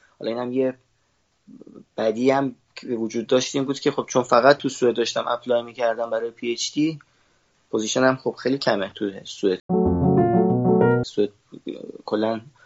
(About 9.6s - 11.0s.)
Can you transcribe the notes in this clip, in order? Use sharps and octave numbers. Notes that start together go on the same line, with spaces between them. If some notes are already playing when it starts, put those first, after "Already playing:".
F#3 A3
F2
C#3 F#3 A3
A#2 F4
F#3 A3
B2
F#3 A3
B2 A#4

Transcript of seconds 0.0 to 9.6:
حالا اینم یه بدی هم وجود داشتیم بود که خب چون فقط تو سوئد داشتم apply می‌کردم برای PhD position م خب خیلی کمه تو سوئد.